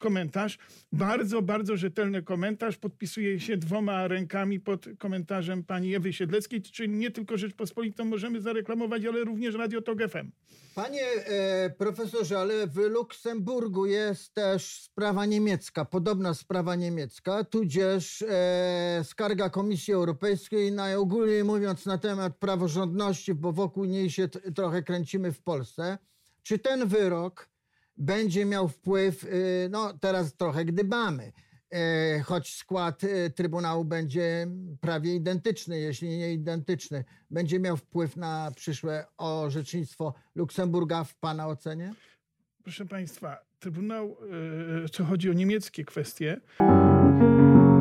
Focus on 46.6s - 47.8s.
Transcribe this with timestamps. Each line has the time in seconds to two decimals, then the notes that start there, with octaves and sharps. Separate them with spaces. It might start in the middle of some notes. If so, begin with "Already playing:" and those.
Already playing: E3 G3 F#5 G#5
46.68 F#2
46.86 C#3
47.03 C#3
47.20 A#3
47.38 C#3
47.55 F#3